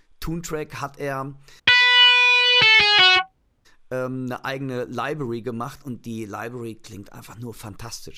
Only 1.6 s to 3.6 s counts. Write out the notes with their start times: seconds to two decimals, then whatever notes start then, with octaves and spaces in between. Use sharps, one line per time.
1.69 B4
2.62 A4
2.80 G#4
2.99 F#4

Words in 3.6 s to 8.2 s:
ähm, eine eigene Library gemacht und die Library klingt einfach nur fantastisch.